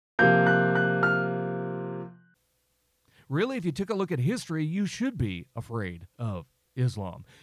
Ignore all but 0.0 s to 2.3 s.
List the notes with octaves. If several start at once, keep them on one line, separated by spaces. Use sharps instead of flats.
C3 F3 A#3 G6
F#6
F#6
F6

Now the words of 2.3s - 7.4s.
Really, if you took a look at history, you should be afraid of Islam